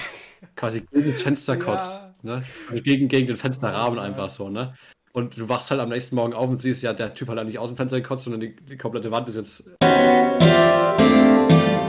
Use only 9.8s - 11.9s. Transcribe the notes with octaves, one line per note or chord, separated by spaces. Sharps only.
B3 C#4 D#4 F#4 G4 C5
F4 G4 A#4 C5 D5 E5
A3 A#3 C4 D4 G4
G3 A3 F4 G4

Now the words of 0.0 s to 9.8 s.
quasi gegen das Fenster Ja. kotzt, ne, also gegen, gegen den Fensterrahmen Ja. einfach so, ne. Und du wachst halt am nächsten Morgen auf und siehst, ja, der Typ hat halt nicht aus dem Fenster gekotzt, sondern die, die komplette Wand ist jetzt